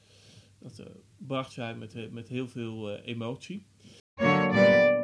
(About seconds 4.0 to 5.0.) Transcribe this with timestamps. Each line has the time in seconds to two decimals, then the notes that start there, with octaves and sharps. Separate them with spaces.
4.21 D3 F#3 A#3 C#5
4.53 A#2 G3 B3 D5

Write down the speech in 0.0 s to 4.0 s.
dat bracht zij met, met heel veel emotie.